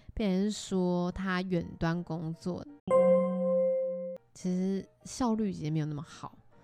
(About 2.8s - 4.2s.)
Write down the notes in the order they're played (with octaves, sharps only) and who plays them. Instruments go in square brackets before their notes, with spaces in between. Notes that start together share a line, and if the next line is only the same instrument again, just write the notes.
[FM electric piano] F#3 C5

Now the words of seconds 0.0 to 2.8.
别人说他远端工作，